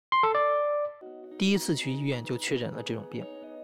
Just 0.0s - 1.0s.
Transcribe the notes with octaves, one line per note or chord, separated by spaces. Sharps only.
C6
A4
D5